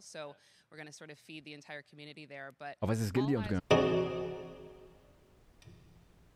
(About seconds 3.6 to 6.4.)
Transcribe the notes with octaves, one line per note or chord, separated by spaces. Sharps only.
C4 D4 D#4 F#4 G#4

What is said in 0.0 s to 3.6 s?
So we're going to sort of feed the entire community there. But enfin, c'est ce qu'elle dit en all tout cas.